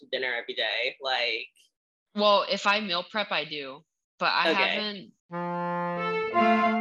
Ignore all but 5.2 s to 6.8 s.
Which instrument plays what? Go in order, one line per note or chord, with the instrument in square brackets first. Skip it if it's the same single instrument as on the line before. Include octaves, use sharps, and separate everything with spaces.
[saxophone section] F3
[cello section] A4
[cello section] A3 F5 [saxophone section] F4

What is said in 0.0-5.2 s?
and dinner every day. Like, well, if I meal prep, I do, but I okay. haven't.